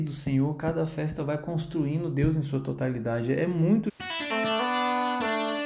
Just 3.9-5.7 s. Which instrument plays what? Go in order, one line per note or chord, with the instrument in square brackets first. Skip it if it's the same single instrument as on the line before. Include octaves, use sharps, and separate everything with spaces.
[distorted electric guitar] F#4
E4
D4
[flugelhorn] A3 [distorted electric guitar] C4
[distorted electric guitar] D4
[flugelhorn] B3
[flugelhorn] A3 [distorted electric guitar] D4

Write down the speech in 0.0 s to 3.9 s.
do Senhor, cada festa vai construindo Deus em sua totalidade. É muito